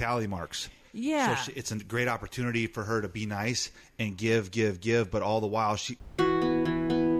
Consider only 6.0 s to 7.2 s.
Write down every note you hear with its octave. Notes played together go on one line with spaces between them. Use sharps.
E3 F#4
B3
E3
B3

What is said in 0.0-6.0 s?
tally marks. Yeah. so she, it's a great opportunity for her to be nice and give, give, give, but all the while she.